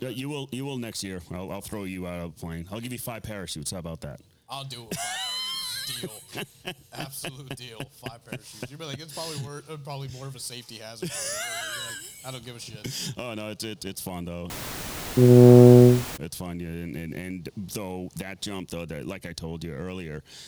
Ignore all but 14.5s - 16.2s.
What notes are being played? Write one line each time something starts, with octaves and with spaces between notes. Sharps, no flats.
B2